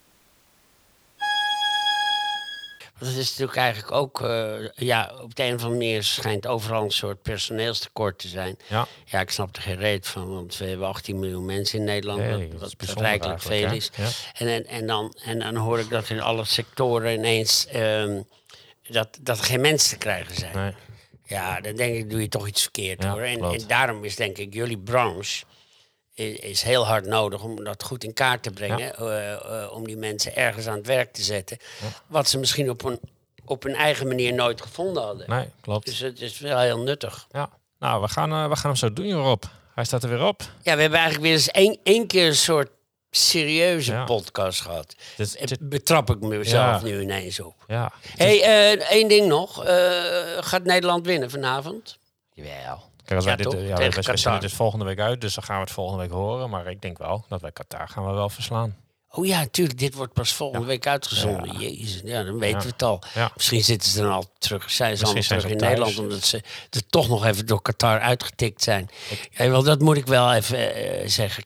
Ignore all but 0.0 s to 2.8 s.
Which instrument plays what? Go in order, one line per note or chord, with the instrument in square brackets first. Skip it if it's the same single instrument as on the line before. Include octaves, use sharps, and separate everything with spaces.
[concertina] G#5 [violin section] G#6